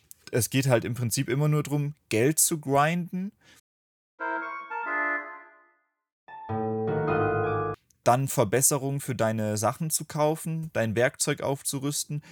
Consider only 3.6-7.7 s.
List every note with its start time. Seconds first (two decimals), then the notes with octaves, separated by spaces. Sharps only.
4.20 E4 A#4 C5
4.42 C#6
4.70 A#4 A5
4.86 D4 F4 G#4 E5
6.28 A5
6.49 A2
6.87 A#1 D#3 F#4
7.07 G#1 A2 F4 C6 D#6 F#6
7.44 G#5 D6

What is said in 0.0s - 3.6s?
Es geht halt im Prinzip immer nur darum, Geld zu grinden,